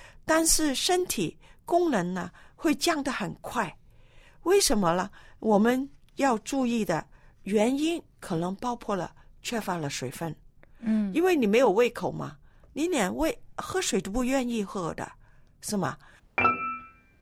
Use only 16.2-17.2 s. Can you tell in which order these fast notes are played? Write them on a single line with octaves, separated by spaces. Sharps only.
D7 E7 E6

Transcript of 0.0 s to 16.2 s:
但是身体功能呢会降得很快。为什么呢？我们要注意的原因可能包括了缺乏了水分，嗯，因为你没有胃口嘛，你连胃喝水都不愿意喝的，是吗？